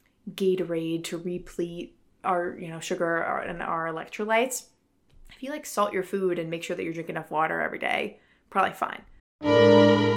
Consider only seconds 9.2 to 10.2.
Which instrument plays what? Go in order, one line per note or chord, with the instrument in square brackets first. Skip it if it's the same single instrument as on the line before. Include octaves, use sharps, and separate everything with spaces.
[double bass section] A2 G#3 [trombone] D4 [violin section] A#4 B5